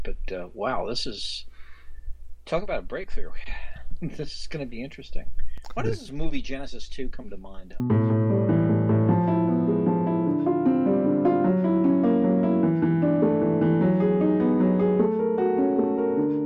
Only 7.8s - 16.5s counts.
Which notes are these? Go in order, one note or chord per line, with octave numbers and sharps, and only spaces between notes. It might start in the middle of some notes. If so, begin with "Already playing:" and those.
Already playing: B2
A2
A2
G3
E3
A2
A2
F3
E4
B3
G#3
F3
E4
D3
F4
C4
G3
D3
F4
F#3
E4
C#4
A#3
F#3
E4
E3
E3
D4
A3
E3
E3
F#3
G#4
D#4
B3
F#3
G#4
A3
A#4
F#4
C#4
A3
A#4
D3